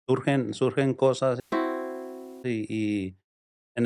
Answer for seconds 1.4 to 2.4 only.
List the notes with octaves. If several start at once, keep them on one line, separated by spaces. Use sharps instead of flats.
C4 E4 F#4